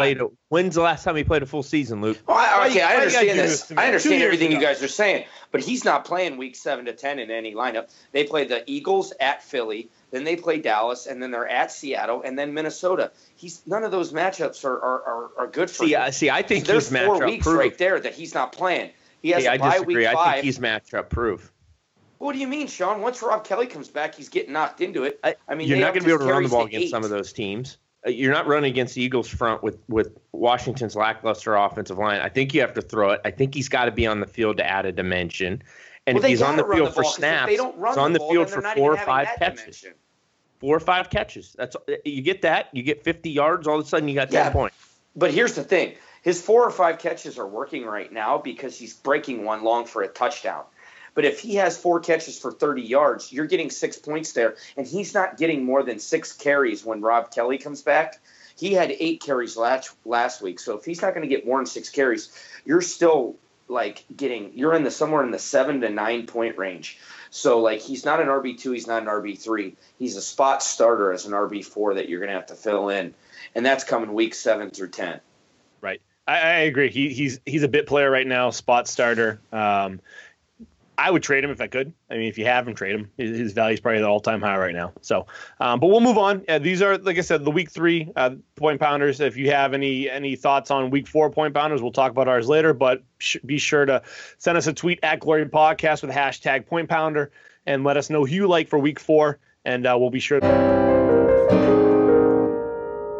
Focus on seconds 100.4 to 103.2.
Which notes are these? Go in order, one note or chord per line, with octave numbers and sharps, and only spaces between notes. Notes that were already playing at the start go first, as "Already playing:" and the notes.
Already playing: G2 E3 G3 C4 E4 D5
C#5
C#5
C5
A#4
C5
A#2 F#3 A3 C4 D#4 D5
G#4
A#4